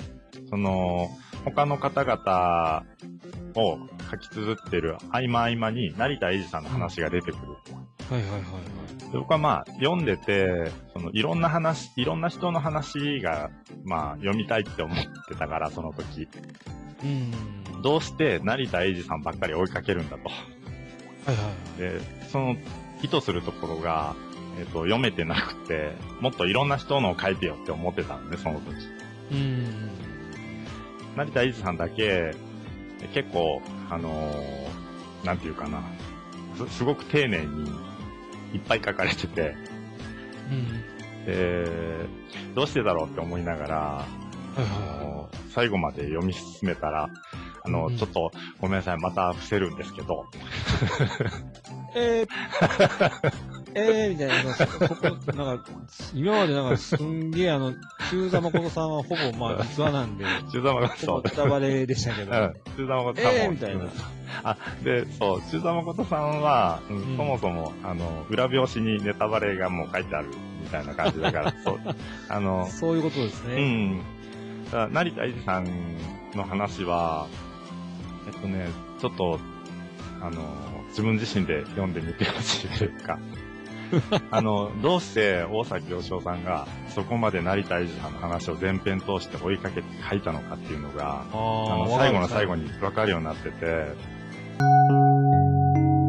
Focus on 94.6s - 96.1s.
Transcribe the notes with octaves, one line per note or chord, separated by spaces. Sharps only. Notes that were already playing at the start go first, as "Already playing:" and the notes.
Already playing: C#3 F#5
C#3
F#2
D#4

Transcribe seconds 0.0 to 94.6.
その、他の方々を書き綴ってる合間合間に成田英二さんの話が出てくる。はいはいはいはい。で僕はまあ、読んでて、その、いろんな話、いろんな人の話が、まあ、読みたいって思ってたから、その時。うん。どうして成田英二さんばっかり追いかけるんだと。はいはい。で、その、意図するところが、えっ、と、読めてなくて、もっといろんな人のを書いてよって思ってたんで、その時。うん。成田英二さんだけ、結構、あのーなんていうかな、す、すごく丁寧にいっぱい書かれてて、うん。で、どうしてだろうって思いながら、あの最後まで読み進めたら、あの、うんちょっとごめんなさい、また伏せるんですけど、えー、えー、みたいな、そこ、なんか、今までなんかすんげえあの、中座誠さんはほぼまあ実話なんで、中座誠ほそう。ぼネタバレでしたけど、うん。中座誠さんも。えーみたいなあ、で、そう、中座誠さんは、うんうんそもそも、あの、裏表紙にネタバレがもう書いてあるみたいな感じだから、 そう。あの、そういうことですうね。ん。だから成田英二さんの話は、えっとね、ちょっと、あの、自分自身で読んでみてほしいというか、あの、どうして大崎洋翔さんがそこまで成田英二さんの話を全編通して追いかけて書いたのかっていうのが、ああの、ー最後の最後に分かるようになってて、